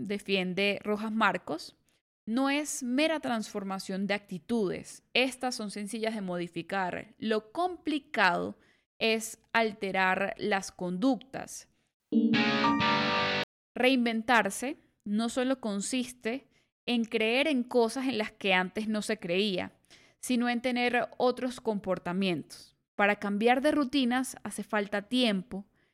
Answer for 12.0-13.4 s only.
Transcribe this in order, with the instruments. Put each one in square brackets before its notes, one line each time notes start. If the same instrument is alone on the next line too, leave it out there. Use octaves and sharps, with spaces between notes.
[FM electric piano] A3 A#3 D4
[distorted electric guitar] G#3 C#4
[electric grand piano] A#5 D6
[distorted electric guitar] G3 B3